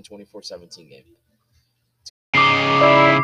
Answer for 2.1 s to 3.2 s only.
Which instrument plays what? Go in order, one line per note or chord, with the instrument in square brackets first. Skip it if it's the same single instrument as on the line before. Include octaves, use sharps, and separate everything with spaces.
[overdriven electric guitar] C#3 D#4 [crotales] D6 C7
[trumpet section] E4 [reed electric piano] D5